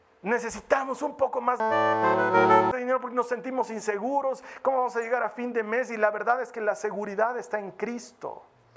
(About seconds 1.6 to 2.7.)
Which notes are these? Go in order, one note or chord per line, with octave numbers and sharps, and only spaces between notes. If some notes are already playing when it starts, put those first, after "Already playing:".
Already playing: A3
A2 D5
F#3 C5
B4
A2 A#4
A4